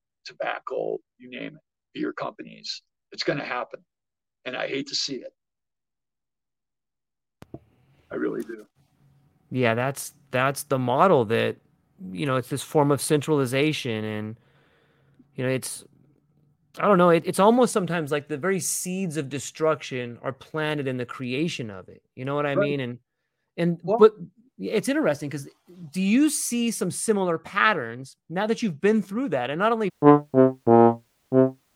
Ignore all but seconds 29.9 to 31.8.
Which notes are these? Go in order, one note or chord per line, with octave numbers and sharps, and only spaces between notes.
D3
C3
A#2
C3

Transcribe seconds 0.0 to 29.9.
tobacco, you name it, beer companies It's going to happen. And I hate to see it. I really do. Yeah, that's that's the model that you know, it's this form of centralization and you know, it's I don't know, it, it's almost sometimes like the very seeds of destruction are planted in the creation of it. You know what I right. mean? And and well, but it's interesting because do you see some similar patterns now that you've been through that and not only